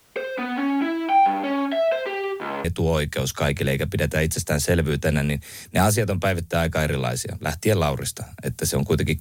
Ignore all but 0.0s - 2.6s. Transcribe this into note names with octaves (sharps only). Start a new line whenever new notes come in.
C5
B3
C#4
E4
G5
G2
C#4
E5
C5
G4
C#2